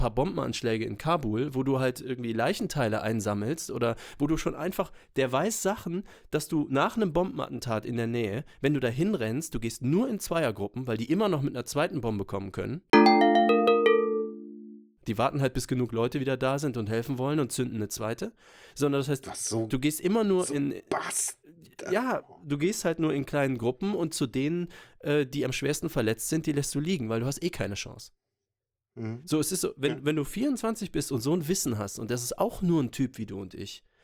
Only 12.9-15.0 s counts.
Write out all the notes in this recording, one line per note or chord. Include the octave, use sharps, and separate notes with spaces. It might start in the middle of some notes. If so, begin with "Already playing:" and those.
A3 D4 F4 A4 A#5
G5
F5
F5
A#4
A#4
A4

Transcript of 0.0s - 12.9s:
paar Bombenanschläge in Kabul, wo du halt irgendwie Leichenteile einsammelst oder wo du schon einfach, der weiß Sachen, dass du nach einem Bombenattentat in der Nähe, wenn du da hinrennst, du gehst nur in Zweiergruppen, weil die immer noch mit einer zweiten Bombe kommen können.